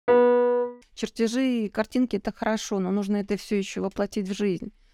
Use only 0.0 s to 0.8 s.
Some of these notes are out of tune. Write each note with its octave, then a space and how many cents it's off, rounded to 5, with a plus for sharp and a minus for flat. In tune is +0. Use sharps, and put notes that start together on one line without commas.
B3 -20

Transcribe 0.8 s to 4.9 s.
чертежи и картинки это хорошо, но нужно это все еще воплотить в жизнь.